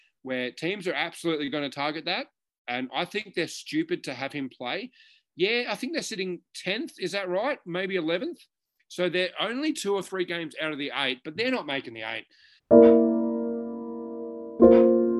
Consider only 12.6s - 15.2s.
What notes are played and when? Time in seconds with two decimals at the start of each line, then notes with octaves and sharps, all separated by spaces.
12.71 A#3 E4 A#4 D5
14.59 A#3 F4 C5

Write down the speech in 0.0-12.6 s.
where teams are absolutely going to target that. And I think they're stupid to have him play. Yeah, I think they're sitting 10th. Is that right? Maybe 11th. So they're only two or three games out of the eight, but they're not making the eight.